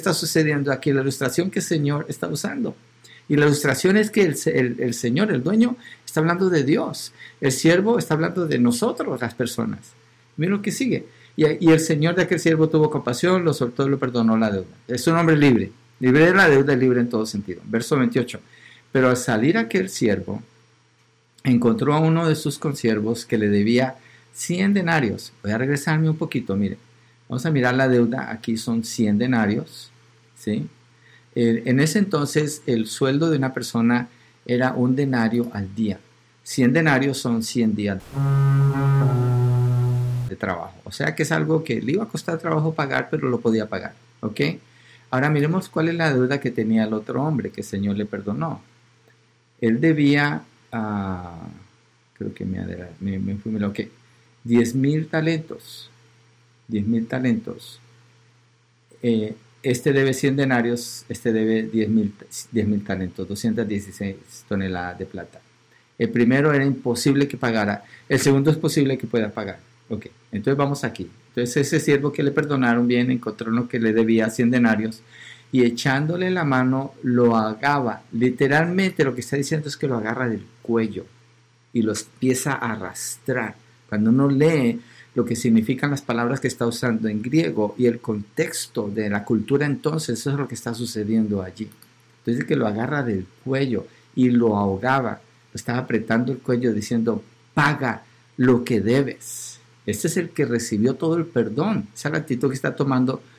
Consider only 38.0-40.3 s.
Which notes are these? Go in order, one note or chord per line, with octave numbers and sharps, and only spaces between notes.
C#3
C#3
B2